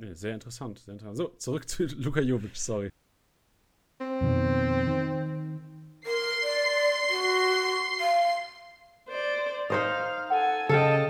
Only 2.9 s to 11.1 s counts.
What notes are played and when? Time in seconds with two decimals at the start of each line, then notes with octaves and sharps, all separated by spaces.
4.01 C4
4.21 F2 B2 D#3
4.87 D#3
6.06 A#4 C6 C7
6.43 D5
7.10 F#4
8.00 F5
9.09 C5 D5
9.70 D#4 C5 D#5 F5
10.30 A4 F#5 G#5
10.69 C#3 A4 D#5 F5 G5 A5